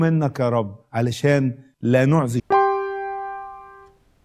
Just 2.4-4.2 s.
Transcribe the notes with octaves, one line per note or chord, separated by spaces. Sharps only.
G4 G5 C6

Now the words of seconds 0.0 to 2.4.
منك يا رب علشان لا نعزي